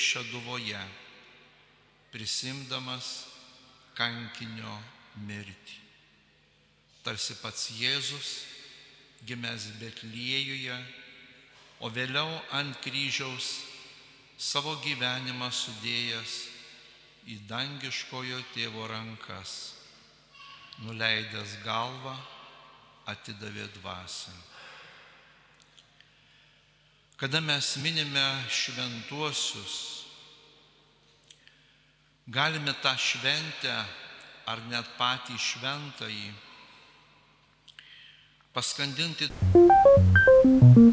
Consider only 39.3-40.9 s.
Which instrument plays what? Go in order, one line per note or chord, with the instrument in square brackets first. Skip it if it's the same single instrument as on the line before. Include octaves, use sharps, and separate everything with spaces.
[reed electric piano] F#2
F4
G5
C#5
F#2
G6
C5
C4
B2
A#3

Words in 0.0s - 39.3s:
šaduvoje, prisimdamas kankinio mirtį. Tarsi pats Jėzus, gimęs Betliejuje, o vėliau ant kryžiaus savo gyvenimą sudėjęs į dangiškojo tėvo rankas, nuleidęs galvą, atidavė dvasę. Kada mes minime šventuosius, Galime tą šventę ar net patį šventąjį paskandinti